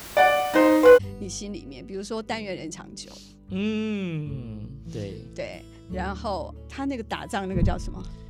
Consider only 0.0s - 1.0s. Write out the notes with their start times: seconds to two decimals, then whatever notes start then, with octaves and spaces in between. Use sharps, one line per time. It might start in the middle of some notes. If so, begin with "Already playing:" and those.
0.17 D5 F#5
0.54 D#4 C5
0.83 B4 C6 F#6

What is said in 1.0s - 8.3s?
你心里面。比如说“但愿人长久嗯，对”，，对，然后他那个打仗那个叫什么？